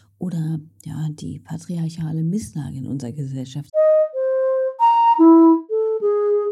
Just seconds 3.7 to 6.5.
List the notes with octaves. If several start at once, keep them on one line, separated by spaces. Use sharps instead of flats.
D#5
C5
A#5
E4
A4
G#4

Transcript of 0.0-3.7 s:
oder ja die patriarchale Misslage in unserer Gesellschaft